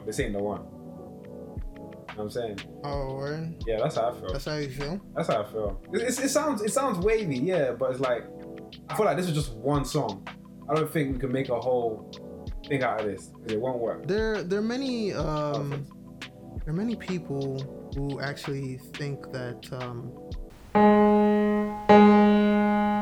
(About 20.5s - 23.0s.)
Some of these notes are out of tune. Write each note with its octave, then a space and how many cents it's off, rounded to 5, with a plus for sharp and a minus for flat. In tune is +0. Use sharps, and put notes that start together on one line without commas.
G#3 +10
G#3 +0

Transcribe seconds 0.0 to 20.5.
This ain't the one. You know what I'm saying? oh word? Yeah, that's how I feel. that's how you feel That's how I feel. It, it's- it sounds it sounds wavy, yeah, but it's like I feel like this is just one song. I don't think we can make a whole thing out of this it won't work. there there are many um there are many people who actually think that um